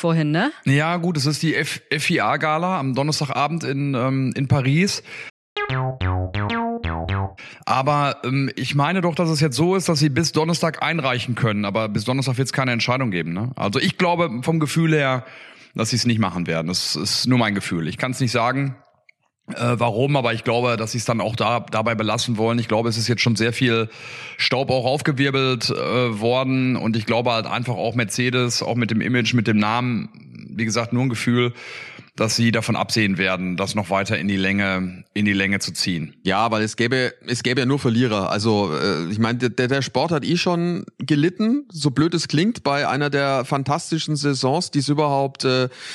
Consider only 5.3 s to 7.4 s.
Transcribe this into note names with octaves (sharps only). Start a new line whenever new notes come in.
G#4
C3
F#2
G#2
A#3
E2
G2